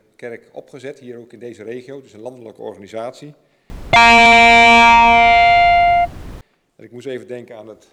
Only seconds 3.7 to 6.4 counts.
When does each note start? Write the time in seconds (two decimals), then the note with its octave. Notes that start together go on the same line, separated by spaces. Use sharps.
3.93 F5 A#5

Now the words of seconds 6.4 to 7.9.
Ik moest even denken aan het